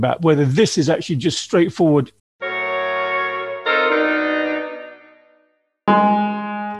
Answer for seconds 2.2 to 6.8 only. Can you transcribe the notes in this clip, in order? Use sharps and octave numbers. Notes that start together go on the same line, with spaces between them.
A2 F#3 A#4 C#5
C4 D#4 F4 A4 A#4
B2 D4 D#4
G#3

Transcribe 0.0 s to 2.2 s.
about, whether this is actually just straightforward